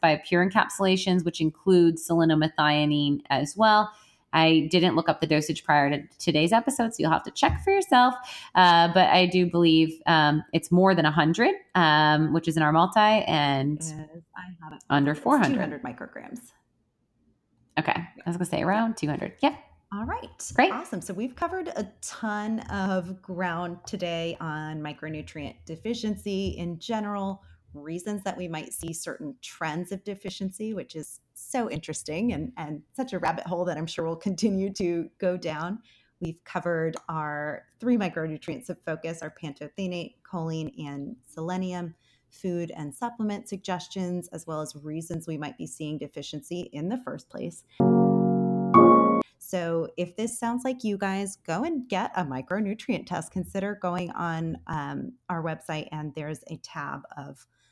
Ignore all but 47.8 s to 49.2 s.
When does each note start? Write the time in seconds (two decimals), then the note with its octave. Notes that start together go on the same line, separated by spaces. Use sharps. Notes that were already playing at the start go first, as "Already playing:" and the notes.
Already playing: C#3 F#3 A#3
48.74 A#2 F3 G#3 C#4 C#6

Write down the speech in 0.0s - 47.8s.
by Pure Encapsulations, which includes selenomethionine as well. I didn't look up the dosage prior to today's episode, so you'll have to check for yourself. Uh, but I do believe um, it's more than 100, um, which is in our multi, and under 400. 200 micrograms. Okay. I was going to say around 200. Yep. All right. Great. Awesome. So we've covered a ton of ground today on micronutrient deficiency in general, reasons that we might see certain trends of deficiency, which is so interesting and, and such a rabbit hole that I'm sure we'll continue to go down. We've covered our three micronutrients of focus our pantothenate, choline, and selenium food and supplement suggestions, as well as reasons we might be seeing deficiency in the first place.